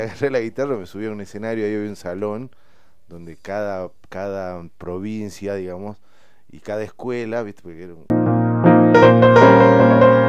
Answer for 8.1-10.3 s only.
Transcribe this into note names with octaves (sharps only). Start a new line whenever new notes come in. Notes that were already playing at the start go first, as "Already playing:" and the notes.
Already playing: A#2 F3 A#3 D#4
A#2
F3 A#3 D#4
A#4
A#2 C5
C5
A#4
G3 C#4 C5
C5
A#2 C5
C#5
C5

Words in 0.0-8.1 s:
agarré la guitarra, me subí a un escenario, ahí había un salón donde cada, cada provincia, digamos, y cada escuela, ¿viste? Porque eran